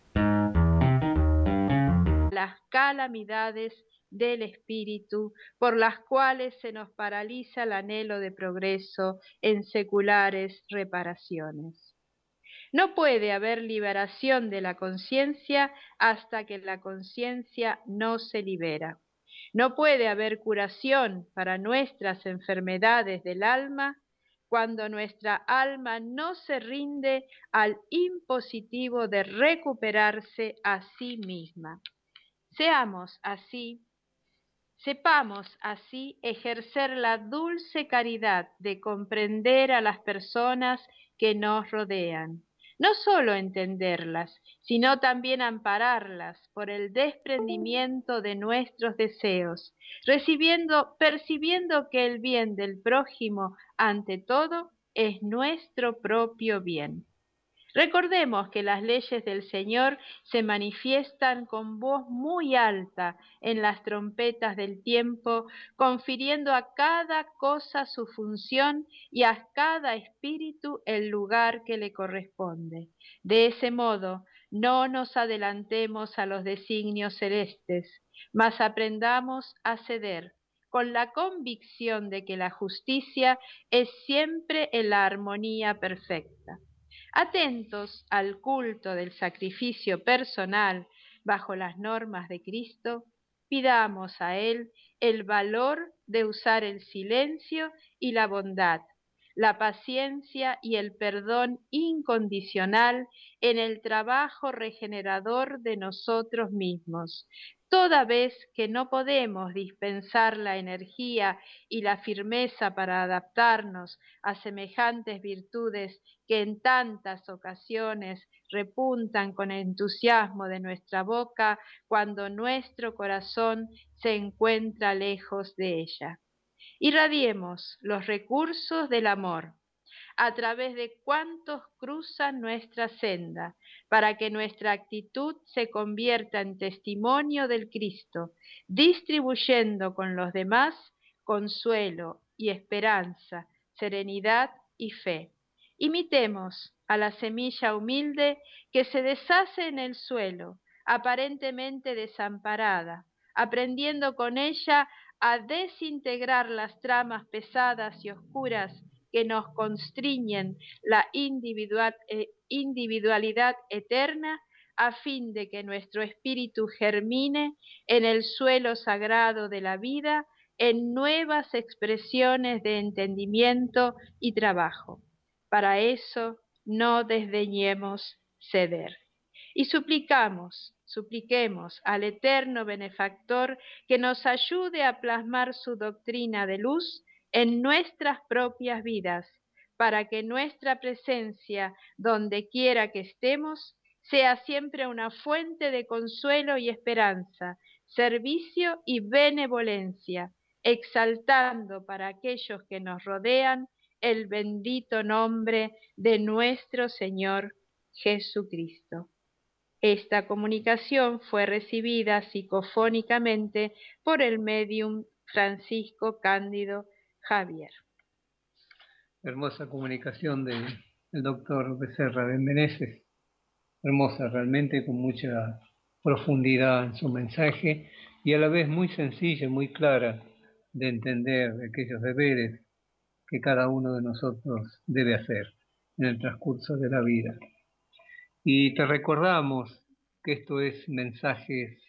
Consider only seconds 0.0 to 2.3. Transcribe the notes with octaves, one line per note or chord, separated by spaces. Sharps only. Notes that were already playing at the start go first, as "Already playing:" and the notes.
G#2
E2
C3
D#3
D#2
G2
C#3
F2
D#2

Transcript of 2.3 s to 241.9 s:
las calamidades del espíritu por las cuales se nos paraliza el anhelo de progreso en seculares reparaciones. No puede haber liberación de la conciencia hasta que la conciencia no se libera. No puede haber curación para nuestras enfermedades del alma cuando nuestra alma no se rinde al impositivo de recuperarse a sí misma. Seamos así, sepamos así ejercer la dulce caridad de comprender a las personas que nos rodean no solo entenderlas, sino también ampararlas por el desprendimiento de nuestros deseos, recibiendo, percibiendo que el bien del prójimo, ante todo, es nuestro propio bien. Recordemos que las leyes del Señor se manifiestan con voz muy alta en las trompetas del tiempo, confiriendo a cada cosa su función y a cada espíritu el lugar que le corresponde. De ese modo, no nos adelantemos a los designios celestes, mas aprendamos a ceder con la convicción de que la justicia es siempre en la armonía perfecta. Atentos al culto del sacrificio personal bajo las normas de Cristo, pidamos a Él el valor de usar el silencio y la bondad, la paciencia y el perdón incondicional en el trabajo regenerador de nosotros mismos, toda vez que no podemos dispensar la energía y la firmeza para adaptarnos a semejantes virtudes que en tantas ocasiones repuntan con entusiasmo de nuestra boca cuando nuestro corazón se encuentra lejos de ella. Irradiemos los recursos del amor a través de cuantos cruzan nuestra senda, para que nuestra actitud se convierta en testimonio del Cristo, distribuyendo con los demás consuelo y esperanza, serenidad y fe. Imitemos a la semilla humilde que se deshace en el suelo, aparentemente desamparada, aprendiendo con ella a desintegrar las tramas pesadas y oscuras que nos constriñen la eh, individualidad eterna a fin de que nuestro espíritu germine en el suelo sagrado de la vida en nuevas expresiones de entendimiento y trabajo. Para eso no desdeñemos ceder. Y suplicamos, supliquemos al eterno benefactor que nos ayude a plasmar su doctrina de luz en nuestras propias vidas, para que nuestra presencia, donde quiera que estemos, sea siempre una fuente de consuelo y esperanza, servicio y benevolencia, exaltando para aquellos que nos rodean el bendito nombre de nuestro Señor Jesucristo. Esta comunicación fue recibida psicofónicamente por el medium Francisco Cándido Javier. Hermosa comunicación del doctor Becerra de hermosa realmente, con mucha profundidad en su mensaje y a la vez muy sencilla, muy clara de entender aquellos deberes que cada uno de nosotros debe hacer en el transcurso de la vida. Y te recordamos que esto es mensajes